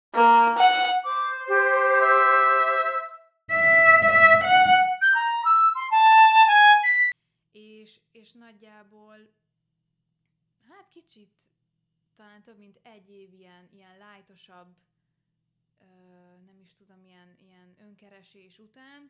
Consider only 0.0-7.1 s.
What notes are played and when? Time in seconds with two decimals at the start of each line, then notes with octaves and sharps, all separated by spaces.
0.15 A#3
0.58 F#5
1.05 C5 D6
1.49 G4
2.01 E5
3.53 E5
4.11 E5
4.44 F#5
5.01 G6
5.14 A#5
5.44 E6
5.75 C6
5.91 A5
6.47 G#5
6.83 B6